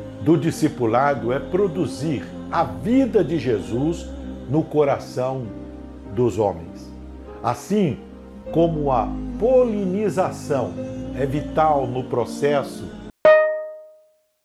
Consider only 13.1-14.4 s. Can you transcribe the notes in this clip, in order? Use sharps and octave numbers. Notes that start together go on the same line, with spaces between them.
D#5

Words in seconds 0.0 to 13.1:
do discipulado é produzir a vida de Jesus no coração dos homens. Assim como a polinização é vital no processo